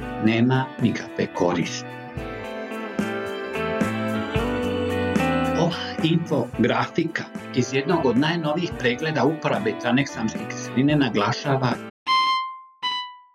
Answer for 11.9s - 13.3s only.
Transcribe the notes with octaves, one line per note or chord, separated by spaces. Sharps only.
C6
B5